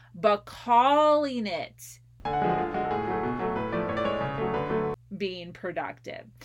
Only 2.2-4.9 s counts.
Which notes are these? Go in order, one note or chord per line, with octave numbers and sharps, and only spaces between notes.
D3 G#5
F#5
F3 G#3 G#4
F#4
D3 F4
G#3 F#4
A4
A2 G#4
F#3 A3
B2
F#3 A3
A2 B4
F3 A3 D5
A2 C#5
D5
G#3 C#5
C#3
F#3 A3
D3 B4
F#3 A3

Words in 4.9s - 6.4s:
being productive?